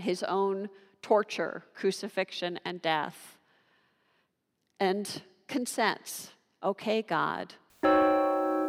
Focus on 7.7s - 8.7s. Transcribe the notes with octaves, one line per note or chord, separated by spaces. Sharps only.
D#4 F#4 C5 C#5 G5 E6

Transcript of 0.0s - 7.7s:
his own torture, crucifixion, and death. And consents, okay, God,